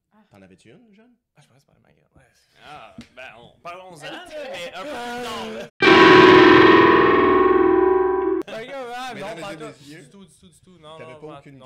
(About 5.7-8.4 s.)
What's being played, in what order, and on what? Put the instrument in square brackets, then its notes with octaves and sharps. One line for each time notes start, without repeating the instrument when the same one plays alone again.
[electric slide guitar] E4 F#4 G4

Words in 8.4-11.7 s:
Ben, ah, Mesdames non, pas tout. Du tout, du tout, du tout. Non, T'avais non, pas aucune non.